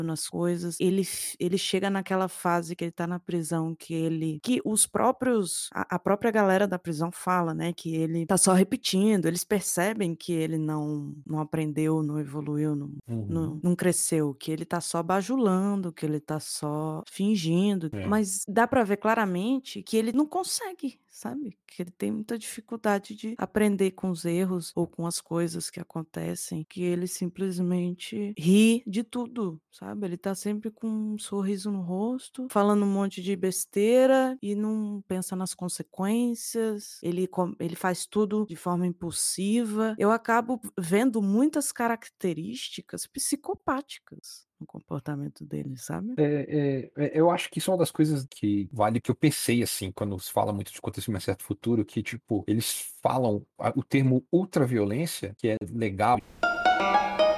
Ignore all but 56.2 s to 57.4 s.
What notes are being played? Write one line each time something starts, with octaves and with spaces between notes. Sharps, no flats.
F5
F#5
G3
G#5
D#5